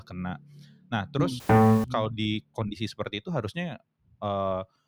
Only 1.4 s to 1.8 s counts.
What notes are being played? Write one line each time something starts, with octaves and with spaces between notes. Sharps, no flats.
A2 A3